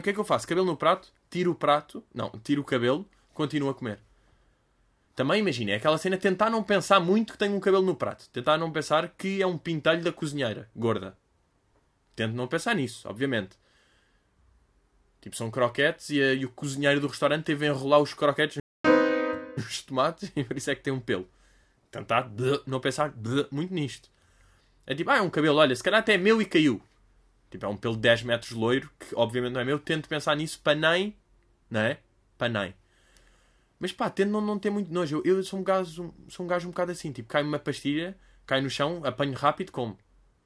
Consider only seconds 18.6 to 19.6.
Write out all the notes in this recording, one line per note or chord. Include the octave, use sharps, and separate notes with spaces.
B3 C4 D#4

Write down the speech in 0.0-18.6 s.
O que é que eu faço? Cabelo no prato? Tiro o prato. Não, tiro o cabelo. Continuo a comer. Também imagina, é aquela cena tentar não pensar muito que tenho um cabelo no prato. Tentar não pensar que é um pintelho da cozinheira, gorda. Tento não pensar nisso, obviamente. Tipo, são croquetes e, a, e o cozinheiro do restaurante teve a enrolar os croquetes